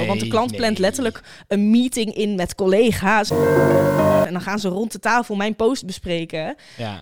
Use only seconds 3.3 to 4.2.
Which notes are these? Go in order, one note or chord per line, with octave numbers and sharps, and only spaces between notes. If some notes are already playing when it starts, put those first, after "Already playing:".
Already playing: G1 G2 D#3 A#4
C5
G1
C#5
G2 D#5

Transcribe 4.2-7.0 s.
en dan gaan ze rond de tafel mijn post bespreken... Ja.